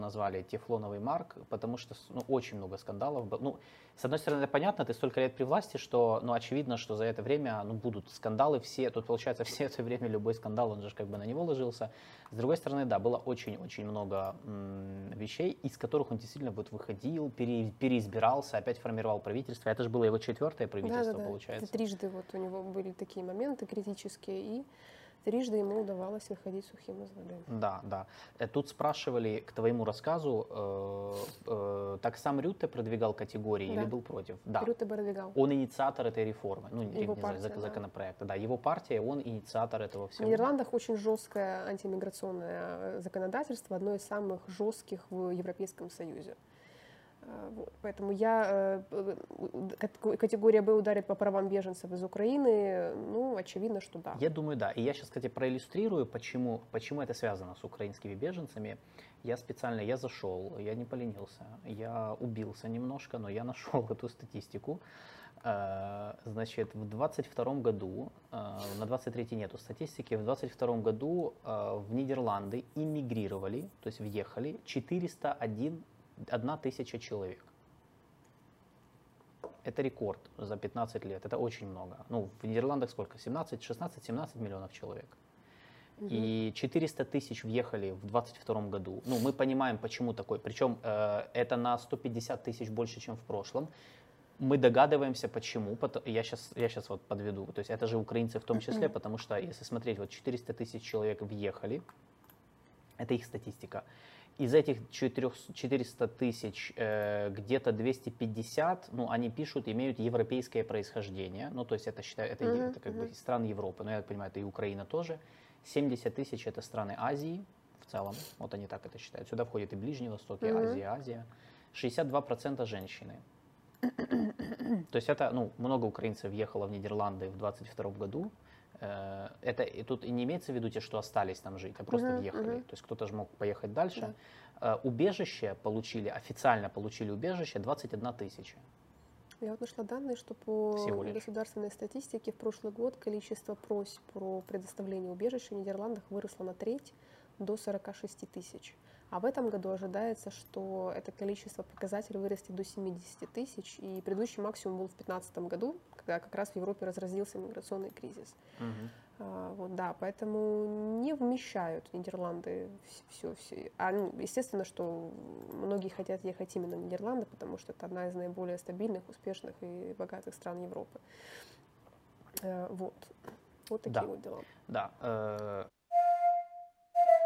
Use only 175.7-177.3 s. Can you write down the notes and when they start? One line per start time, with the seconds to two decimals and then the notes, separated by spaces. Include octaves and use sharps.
175.92 F5
176.95 F5
177.06 E5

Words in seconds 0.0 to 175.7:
назвали Тефлоновый Марк, потому что ну, очень много скандалов. Ну, с одной стороны, это понятно, ты столько лет при власти, что, ну, очевидно, что за это время, ну, будут скандалы все, тут, получается, все это время любой скандал, он же как бы на него ложился. С другой стороны, да, было очень-очень много м- вещей, из которых он действительно вот выходил, пере, переизбирался, опять формировал правительство. Это же было его четвертое правительство, да, да, получается. Да. Трижды вот у него были такие моменты критические, и трижды ему удавалось выходить сухим из воды. Да, да. Э, тут спрашивали к твоему рассказу, э, э, так сам Рютте продвигал категории да. или был против? Да. Рютте продвигал. Он инициатор этой реформы, ну, его не партия, знаю, законопроекта. Да. да, его партия, он инициатор этого всего. В Нидерландах очень жесткое антимиграционное законодательство, одно из самых жестких в Европейском Союзе. Э, вот. Поэтому я, э, категория Б ударит по правам беженцев из Украины, ну, очевидно, что да. Я думаю, да. И я сейчас, кстати, проиллюстрирую, почему, почему это связано с украинскими беженцами. Я специально, я зашел, я не поленился, я убился немножко, но я нашел эту статистику. Э, значит, в 22 году, на 23 нету статистики, в 22 году в Нидерланды иммигрировали, то есть въехали 401 одна тысяча человек. Это рекорд за 15 лет, это очень много. Ну, в Нидерландах сколько? 17, 16, 17 миллионов человек. И 400 тысяч въехали в 2022 году. Ну, мы понимаем, почему такой. Причем э, это на 150 тысяч больше, чем в прошлом. Мы догадываемся, почему. Я сейчас, я сейчас вот подведу. То есть это же украинцы в том числе, потому что если смотреть, вот 400 тысяч человек въехали, это их статистика. Из этих 400 тысяч э, где-то 250, ну, они пишут, имеют европейское происхождение. Ну, то есть это, считаю, это, uh-huh, это как бы из стран Европы. Но я так понимаю, это и Украина тоже. 70 тысяч это страны Азии в целом. Вот они так это считают. Сюда входит и Ближний Восток, и uh-huh. Азия, Азия. 62% женщины. То есть это, ну, много украинцев въехало в Нидерланды в 2022 году. Э, это и тут и не имеется в виду те, что остались там жить, а просто uh-huh, въехали. Uh-huh. То есть кто-то же мог поехать дальше. Да. Э, убежище получили, официально получили убежище 21 тысяча. Я вот нашла данные, что по государственной статистике в прошлый год количество просьб про предоставление убежища в Нидерландах выросло на треть до 46 тысяч. А в этом году ожидается, что это количество показателей вырастет до 70 тысяч. И предыдущий максимум был в 2015 году, когда как раз в Европе разразился миграционный кризис. Угу. А, вот, да, поэтому не вмещают Нидерланды все. все. А, ну, естественно, что многие хотят ехать именно в Нидерланды, потому что это одна из наиболее стабильных, успешных и богатых стран Европы. А, вот. Вот такие да. вот дела. Да, э,